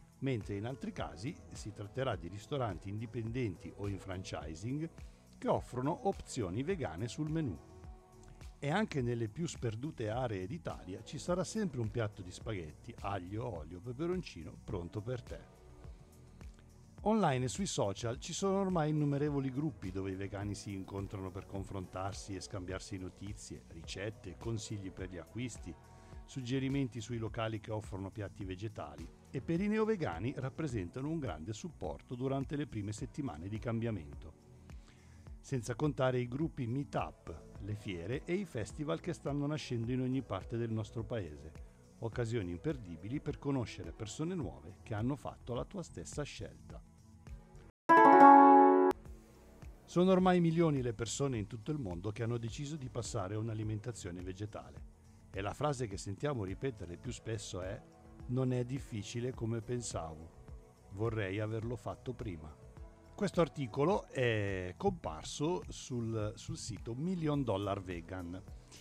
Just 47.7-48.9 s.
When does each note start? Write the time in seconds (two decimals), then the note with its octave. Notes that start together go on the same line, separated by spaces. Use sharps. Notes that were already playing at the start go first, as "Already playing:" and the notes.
47.89 E4
47.97 A4
48.05 C#4
48.12 F#4
48.20 C#4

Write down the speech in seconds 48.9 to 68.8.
Sono ormai milioni le persone in tutto il mondo che hanno deciso di passare a un'alimentazione vegetale e la frase che sentiamo ripetere più spesso è non è difficile come pensavo, vorrei averlo fatto prima. Questo articolo è comparso sul, sul sito Million Dollar Vegan